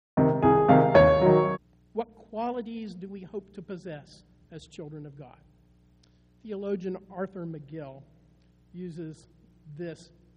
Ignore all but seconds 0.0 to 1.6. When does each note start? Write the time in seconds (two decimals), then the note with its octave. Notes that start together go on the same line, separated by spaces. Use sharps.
0.17 C3 D#3
0.42 C2 G#4
0.69 C3 D#3 F5
0.95 D#2 C#5
1.21 D#3 F#3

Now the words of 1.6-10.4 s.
What qualities do we hope to possess? as children of God. Theologian Arthur McGill uses this